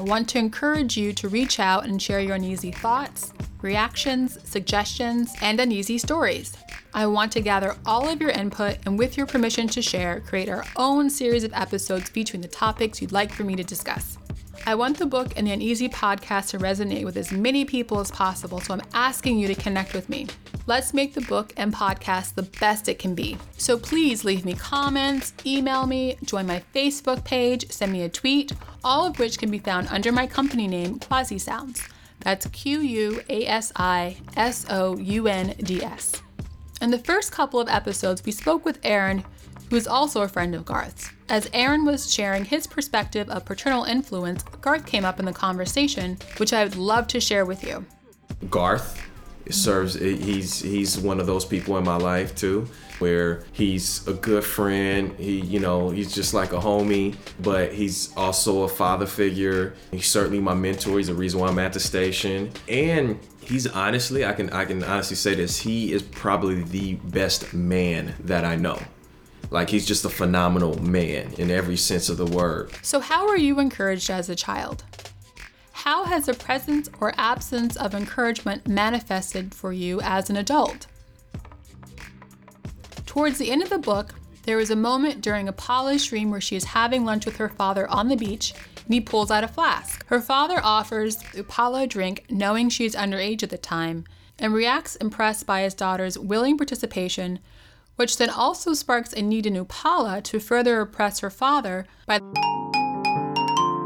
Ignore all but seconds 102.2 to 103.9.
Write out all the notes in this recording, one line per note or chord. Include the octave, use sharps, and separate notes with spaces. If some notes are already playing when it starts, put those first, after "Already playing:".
Already playing: G3
D3 G#5
A#5
F2
C4 G#5
G3
G#5
D3
C4 A#5
A#5
F3 C6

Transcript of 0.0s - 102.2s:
want to encourage you to reach out and share your uneasy thoughts, reactions, suggestions, and uneasy stories. I want to gather all of your input and, with your permission to share, create our own series of episodes featuring the topics you'd like for me to discuss. I want the book and the Uneasy podcast to resonate with as many people as possible, so I'm asking you to connect with me. Let's make the book and podcast the best it can be. So please leave me comments, email me, join my Facebook page, send me a tweet, all of which can be found under my company name, Quasi Sounds. That's Q U A S I S O U N D S. In the first couple of episodes, we spoke with Aaron, who is also a friend of Garth's. As Aaron was sharing his perspective of paternal influence, Garth came up in the conversation, which I would love to share with you. Garth serves he's he's one of those people in my life too where he's a good friend. He you know he's just like a homie but he's also a father figure. He's certainly my mentor. He's the reason why i'm at the station. And he's honestly i can i can honestly say this he is probably the best man that i know. Like he's just a phenomenal man in every sense of the word. So how were you encouraged as a child how has the presence or absence of encouragement manifested for you as an adult? Towards the end of the book, there is a moment during Upala's dream where she is having lunch with her father on the beach and he pulls out a flask. Her father offers Upala a drink, knowing she is underage at the time, and reacts impressed by his daughter's willing participation, which then also sparks a need in Upala to further oppress her father by